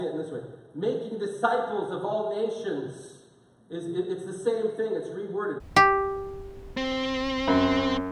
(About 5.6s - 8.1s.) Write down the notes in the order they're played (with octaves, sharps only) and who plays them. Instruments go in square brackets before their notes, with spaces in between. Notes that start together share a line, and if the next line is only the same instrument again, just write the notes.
[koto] G4
[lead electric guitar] C4
[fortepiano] F#2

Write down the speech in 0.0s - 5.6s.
it in this way making disciples of all nations. Is, it, it's the same thing, it's reworded,